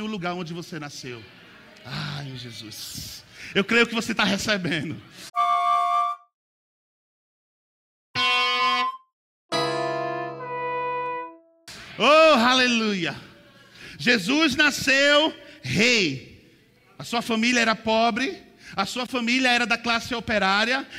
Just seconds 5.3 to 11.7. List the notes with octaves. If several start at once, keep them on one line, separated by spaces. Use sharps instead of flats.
F5 C#6 D6
B3 C6
C#2 E4 F4 G#4 B5
B4